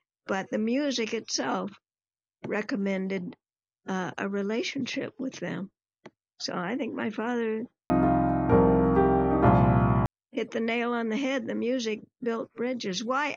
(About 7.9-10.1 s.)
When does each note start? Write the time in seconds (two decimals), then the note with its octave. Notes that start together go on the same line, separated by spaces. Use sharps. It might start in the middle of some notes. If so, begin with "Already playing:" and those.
Already playing: C2 C3 F3 D#4 F4
8.03 F4
8.49 C2 C3 F3 A#4
8.96 G4
9.31 D#4
9.42 C2 A#2 F3 F4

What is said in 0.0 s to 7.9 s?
But the music itself recommended uh, a relationship with them. So I think my father